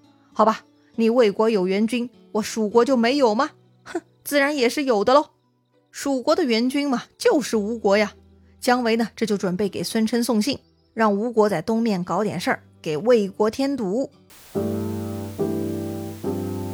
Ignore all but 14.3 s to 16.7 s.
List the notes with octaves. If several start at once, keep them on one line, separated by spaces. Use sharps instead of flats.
G2 E3 A3 D4 G4
G2 E3 A3 D4 G4
G2 F3 C4 G4